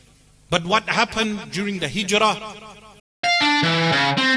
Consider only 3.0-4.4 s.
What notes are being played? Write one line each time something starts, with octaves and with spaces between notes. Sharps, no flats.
F5
D4
E3
C#3
C4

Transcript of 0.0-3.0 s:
But what happened during the hijrah?